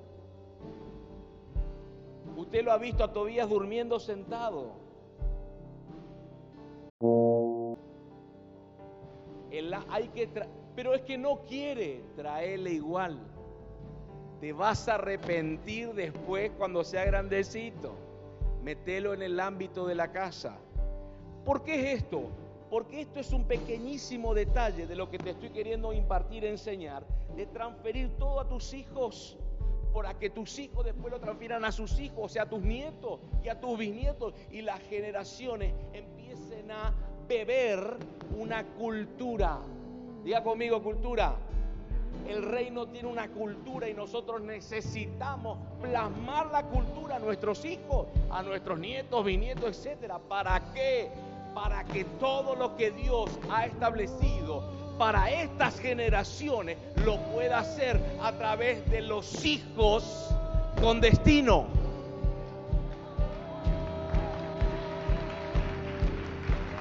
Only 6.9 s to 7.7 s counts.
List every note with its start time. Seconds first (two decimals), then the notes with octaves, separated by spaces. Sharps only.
7.03 A#2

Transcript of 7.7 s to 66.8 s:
hay que pero es que no quiere traerle igual. Te vas a arrepentir después cuando sea grandecito. Metelo en el ámbito de la casa. ¿Por qué es esto? Porque esto es un pequeñísimo detalle de lo que te estoy queriendo impartir, enseñar, de transferir todo a tus hijos para que tus hijos después lo transfieran a sus hijos, o sea, a tus nietos y a tus bisnietos, y las generaciones empiecen a beber una cultura. Diga conmigo cultura. El reino tiene una cultura y nosotros necesitamos plasmar la cultura a nuestros hijos, a nuestros nietos, bisnietos, etcétera. ¿Para qué? Para que todo lo que Dios ha establecido para estas generaciones lo pueda hacer a través de los hijos con destino.